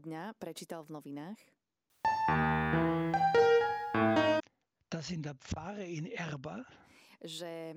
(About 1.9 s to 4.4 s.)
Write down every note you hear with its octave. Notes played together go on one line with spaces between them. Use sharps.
A5
D#2
E3
G5
A#4
G#5
A2
D#4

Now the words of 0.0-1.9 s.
dňa prečítal v novinách